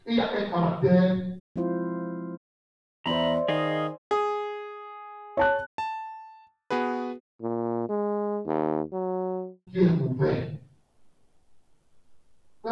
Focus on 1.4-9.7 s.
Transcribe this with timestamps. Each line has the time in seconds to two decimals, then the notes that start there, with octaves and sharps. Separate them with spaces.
1.56 F3 G#3 C4 E4 F4 C5
3.06 E2 C5 D5 E5 A#5 B5
3.48 D#3 G#4 D#5 F5
4.11 G#4
5.37 C#5 A5 F#6
5.78 A5
6.70 B3 F#4 G#4 B4
7.42 A#2
7.89 G#3
8.46 D#2
8.92 F#3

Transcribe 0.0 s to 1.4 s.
il y a un caractère